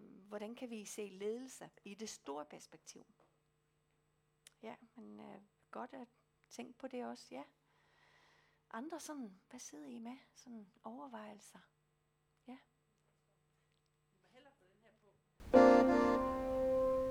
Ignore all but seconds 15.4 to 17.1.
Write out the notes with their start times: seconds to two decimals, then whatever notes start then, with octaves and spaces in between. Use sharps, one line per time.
15.54 A#3 C4 D4 F4
15.87 A#3 D4 F4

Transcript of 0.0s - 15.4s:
hvordan kan vi se ledelse i det store perspektiv. Ja, men øh, godt at tænke på det også, ja. Andre sådan, hvad sidder I med? Sådan overvejelser. Ja.